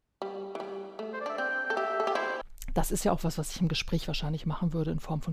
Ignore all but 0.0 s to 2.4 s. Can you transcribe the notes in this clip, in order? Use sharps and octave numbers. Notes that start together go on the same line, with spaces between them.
G3
E3
G3
A3
C5
D5
D4 E5
C4 G5
A4 G5
G4 E5
A4
G4
E4 C5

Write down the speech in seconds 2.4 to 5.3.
das ist ja auch was, was ich im Gespräch wahrscheinlich machen würde in Form von